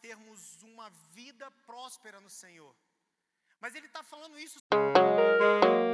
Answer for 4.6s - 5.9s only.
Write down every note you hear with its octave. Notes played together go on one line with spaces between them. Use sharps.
C#3 G#3
F#3 G#3
A#4
G#3
F#3 A#3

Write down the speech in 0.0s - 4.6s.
termos uma vida próspera no Senhor. Mas Ele está falando isso